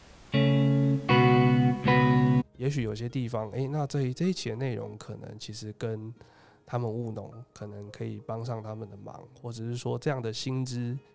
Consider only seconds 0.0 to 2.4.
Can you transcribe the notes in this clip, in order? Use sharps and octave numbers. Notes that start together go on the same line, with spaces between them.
C#3 A3 C#4
C#2 B2 B3 F#4 B4
C#2 B2 B3 F#4 B4